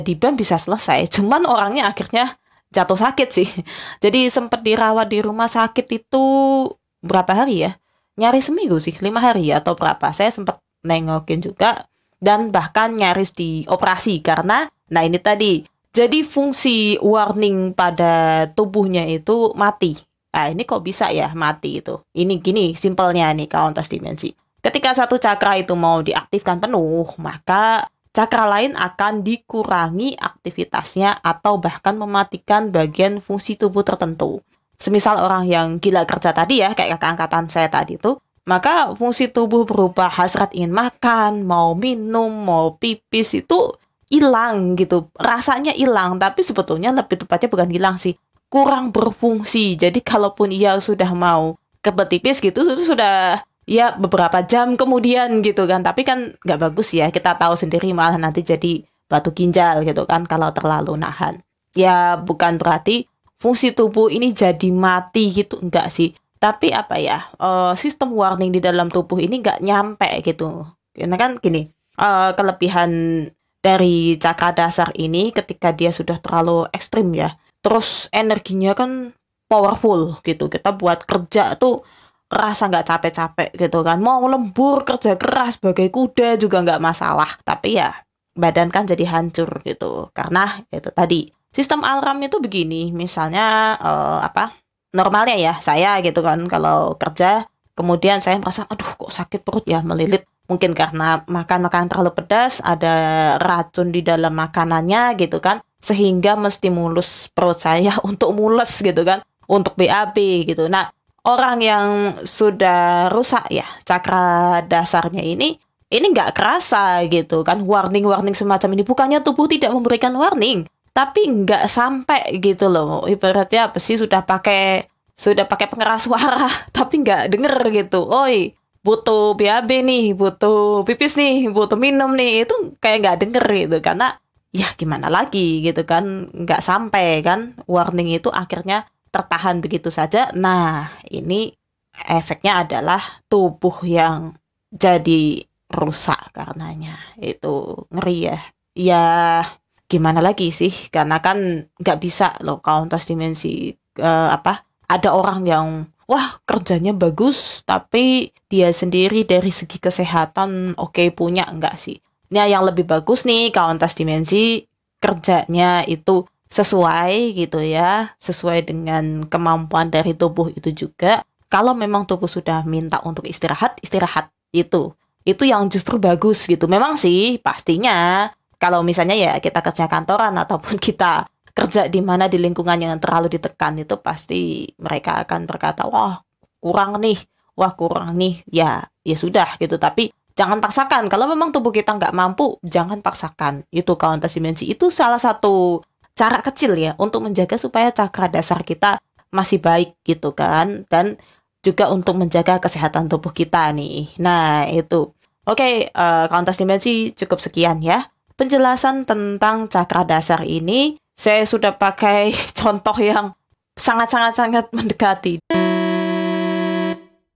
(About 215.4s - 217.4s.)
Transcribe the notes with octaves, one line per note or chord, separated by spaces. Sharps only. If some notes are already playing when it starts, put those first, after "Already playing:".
F#3 E4